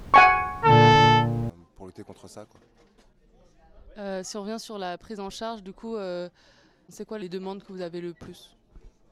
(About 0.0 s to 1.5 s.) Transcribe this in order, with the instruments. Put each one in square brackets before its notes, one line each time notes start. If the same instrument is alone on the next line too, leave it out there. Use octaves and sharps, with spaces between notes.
[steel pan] F#5 G#5 C#6
[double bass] A#2 D3 [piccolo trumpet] A4
[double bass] A#2